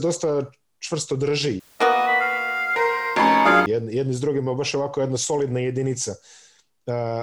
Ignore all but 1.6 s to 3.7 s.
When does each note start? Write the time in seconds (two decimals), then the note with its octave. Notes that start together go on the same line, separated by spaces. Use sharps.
1.80 A#3 B3 F#4 D#5
2.07 B5
2.21 F5
2.76 A#4 C5
3.16 F1 C#4 D#4 C#5 B5
3.45 F#2 D4 F4 G#4 F5